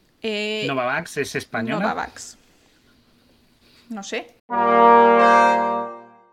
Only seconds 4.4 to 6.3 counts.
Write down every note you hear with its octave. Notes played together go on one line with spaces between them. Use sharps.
A#2 G3 A#3
C5